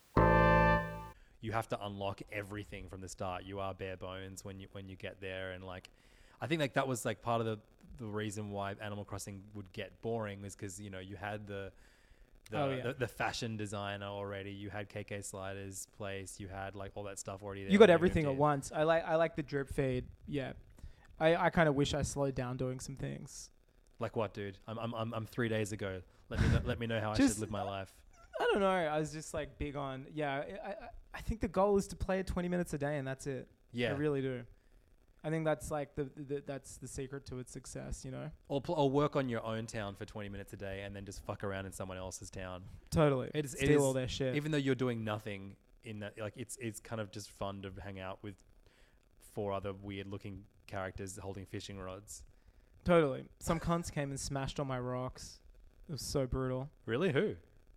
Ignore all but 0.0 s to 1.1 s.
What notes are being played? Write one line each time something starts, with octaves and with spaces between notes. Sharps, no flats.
A1 C5 D5 A5